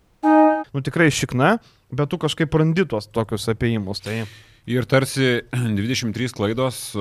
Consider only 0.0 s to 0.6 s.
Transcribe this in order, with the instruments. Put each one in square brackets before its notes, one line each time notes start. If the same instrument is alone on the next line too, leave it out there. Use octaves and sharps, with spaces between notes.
[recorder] D#4 [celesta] G#5